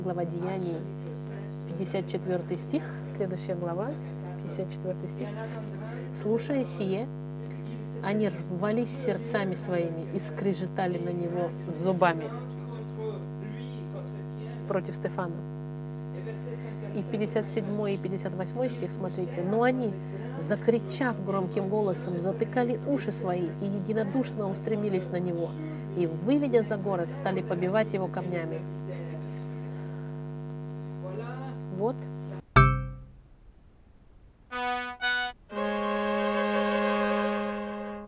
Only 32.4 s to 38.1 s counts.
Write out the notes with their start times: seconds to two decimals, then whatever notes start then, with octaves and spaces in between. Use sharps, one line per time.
32.56 G1 C3 D6 E6 G6 C#7
34.52 B3
35.01 B3 F#5
35.53 G#3 C5 C#5